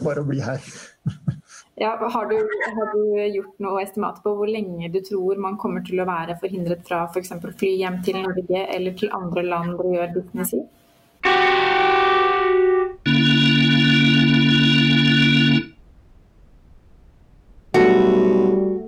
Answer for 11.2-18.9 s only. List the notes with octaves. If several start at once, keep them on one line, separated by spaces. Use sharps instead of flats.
F#4 G4
D3 A#3 C#4 E4
B1 G3 A3 F#4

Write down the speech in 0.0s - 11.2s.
bare å bli her. Ja, har, du, har, du, gjort noe estimat på hvor lenge du tror man kommer til å være forhindret fra f.eks. For fly hjem til Norge eller til andre land dere gjør business i?